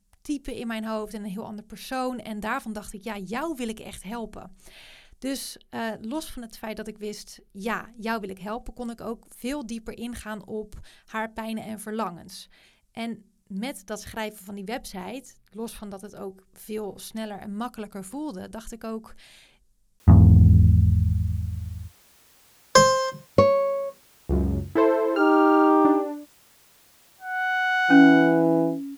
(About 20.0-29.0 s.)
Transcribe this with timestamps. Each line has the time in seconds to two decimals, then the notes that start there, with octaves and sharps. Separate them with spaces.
20.08 G#1 E2 G#2
22.75 C5
23.38 C#5
24.29 C#2 F#2
24.75 E4 A4 C5
25.16 D#4 G4 F6
25.85 D4
27.21 F#5
27.90 E3 C#4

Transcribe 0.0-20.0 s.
type in mijn hoofd en een heel ander persoon. En daarvan dacht ik, ja, jou wil ik echt helpen. Dus uh, los van het feit dat ik wist, ja, jou wil ik helpen, kon ik ook veel dieper ingaan op haar pijnen en verlangens. En met dat schrijven van die website, los van dat het ook veel sneller en makkelijker voelde, dacht ik ook: